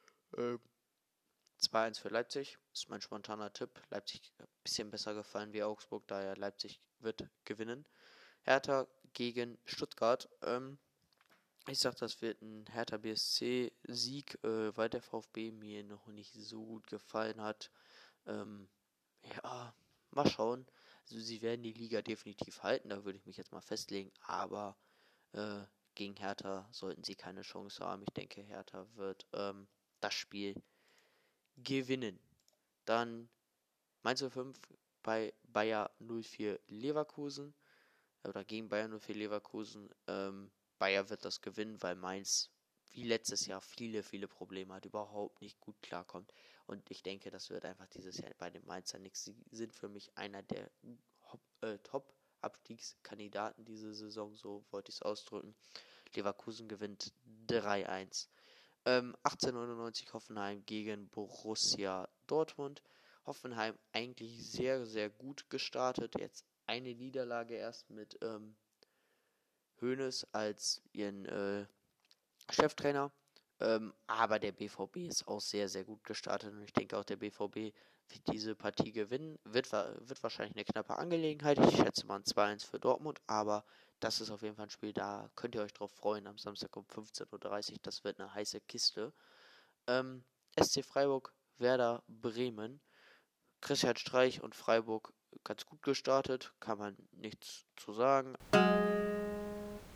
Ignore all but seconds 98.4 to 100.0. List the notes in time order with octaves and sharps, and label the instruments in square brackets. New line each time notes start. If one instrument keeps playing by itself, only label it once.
[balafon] F#3 F#4 F#5 [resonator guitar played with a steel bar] G#3